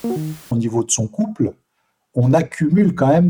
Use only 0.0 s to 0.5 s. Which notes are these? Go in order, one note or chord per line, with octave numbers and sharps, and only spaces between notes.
A#3
F#4
D#3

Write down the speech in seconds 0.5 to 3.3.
au niveau de son couple, on accumule quand même